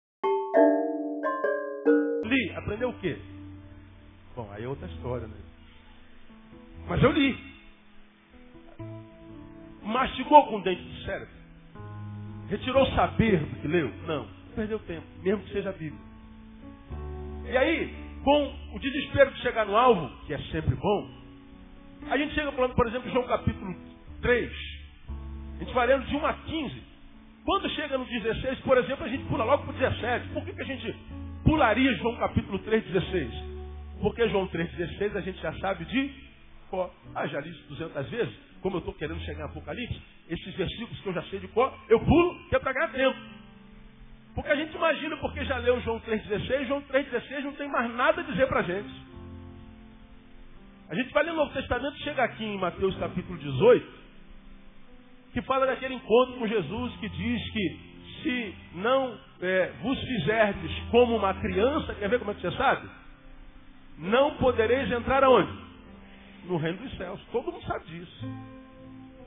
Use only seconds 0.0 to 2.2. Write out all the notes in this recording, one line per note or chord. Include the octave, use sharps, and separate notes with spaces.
G4 A5 C#6
D4 D#4 A#4 D5 E5 F5
C#5 D#5 C6
G#4 C#5 D5
D4 A#4 C5 D#6